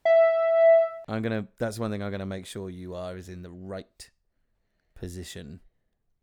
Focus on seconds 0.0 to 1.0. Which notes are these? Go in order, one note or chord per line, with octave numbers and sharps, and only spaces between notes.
E5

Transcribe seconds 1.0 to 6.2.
I'm gonna. That's one thing I'm gonna make sure you are is in the right position